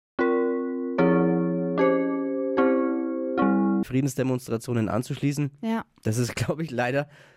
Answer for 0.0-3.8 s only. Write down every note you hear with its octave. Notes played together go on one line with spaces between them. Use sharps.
C4 F4 A#4
F3 C4 E4 G#4 C#5
C#4 G4 C5
C4 E4 G4 C5
G3 C4 E4